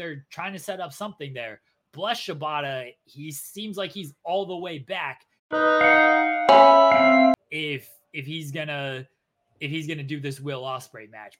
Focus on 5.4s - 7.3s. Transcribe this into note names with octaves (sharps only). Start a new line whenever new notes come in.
D#4 B4
F5 F#5
C#4 E5 B5
C4 F5